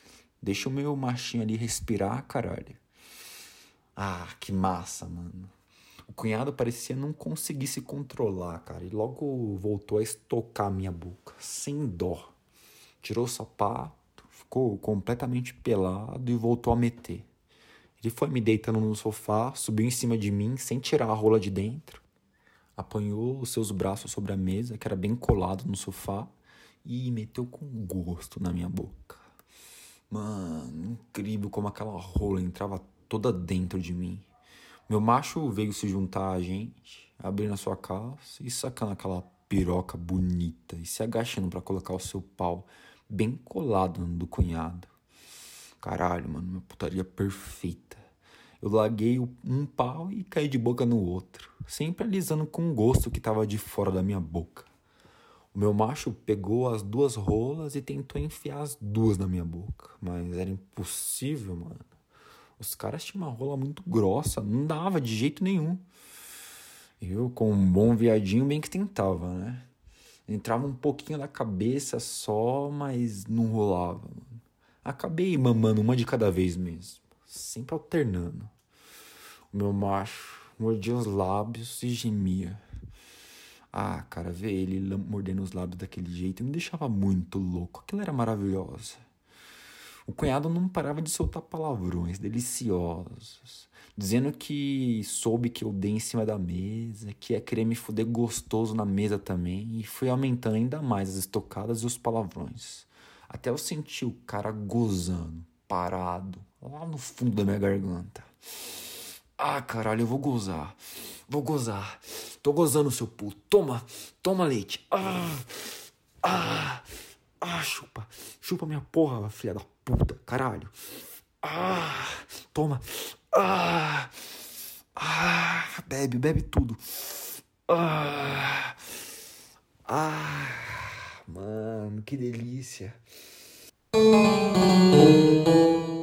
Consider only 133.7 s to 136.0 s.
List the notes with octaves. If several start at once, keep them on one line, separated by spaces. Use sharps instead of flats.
A3
G#3
G3
F#3
G3
F#3
D3
D#3
E3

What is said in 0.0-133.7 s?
Deixa o meu machinho ali respirar, caralho. Ah, que massa, mano. O cunhado parecia não conseguir se controlar, cara, e logo voltou a estocar minha boca, sem dó. Tirou o sapato, ficou completamente pelado e voltou a meter. Ele foi me deitando no sofá, subiu em cima de mim sem tirar a rola de dentro, apanhou os seus braços sobre a mesa, que era bem colado no sofá, e meteu com gosto na minha boca. Mano, incrível como aquela rola entrava toda dentro de mim. Meu macho veio se juntar a gente, abrindo a sua calça e sacando aquela piroca bonita e se agachando para colocar o seu pau bem colado no do cunhado. Caralho, mano, uma putaria perfeita. Eu larguei um pau e caí de boca no outro, sempre alisando com o gosto que tava de fora da minha boca. O meu macho pegou as duas rolas e tentou enfiar as duas na minha boca, mas era impossível, mano. Os caras tinham uma rola muito grossa, não dava de jeito nenhum. Eu, com um bom viadinho, bem que tentava, né? Entrava um pouquinho da cabeça só, mas não rolava, mano. Acabei mamando uma de cada vez mesmo, sempre alternando. Meu macho mordia os lábios e gemia. Ah, cara, ver ele mordendo os lábios daquele jeito me deixava muito louco. Aquilo era maravilhoso. O cunhado não parava de soltar palavrões deliciosos, dizendo que soube que eu dei em cima da mesa, que ia querer me fuder gostoso na mesa também, e foi aumentando ainda mais as estocadas e os palavrões. Até eu senti o cara gozando, parado, lá no fundo da minha garganta. Ah, caralho, eu vou gozar. Vou gozar. Tô gozando, seu puto. Toma, toma leite. Ah, ah, ah, chupa. Chupa minha porra, filha da puta, caralho. Ah, toma. Ah, ah, bebe, bebe tudo. Ah, ah, mano, que delícia.